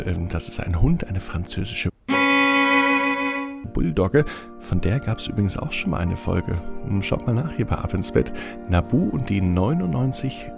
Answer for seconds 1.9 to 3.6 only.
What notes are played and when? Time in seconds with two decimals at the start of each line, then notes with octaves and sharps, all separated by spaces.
2.08 C#4 B4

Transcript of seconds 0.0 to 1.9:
äh, das ist ein Hund, eine französische